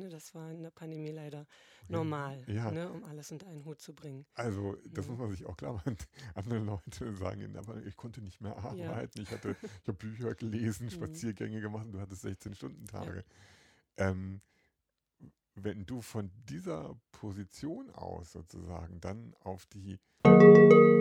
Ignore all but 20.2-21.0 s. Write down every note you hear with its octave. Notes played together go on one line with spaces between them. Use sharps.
D#3 F#3 A#3 A#4
G#4
G#4
A#4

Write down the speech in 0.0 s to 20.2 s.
Ne? Das war in der Pandemie leider normal, ja. ne? um alles unter einen Hut zu bringen. Also das ja. muss man sich auch klar machen. Andere Leute sagen, aber ich konnte nicht mehr arbeiten. Ich, hatte, ich habe Bücher gelesen, mhm. Spaziergänge gemacht du hattest 16-Stunden-Tage. Ähm, wenn du von dieser Position aus sozusagen dann auf die